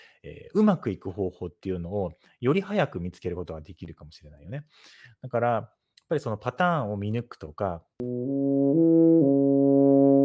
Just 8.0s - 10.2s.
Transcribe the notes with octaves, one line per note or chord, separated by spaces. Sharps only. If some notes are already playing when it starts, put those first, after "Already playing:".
Already playing: B2
C#3
E3
C#3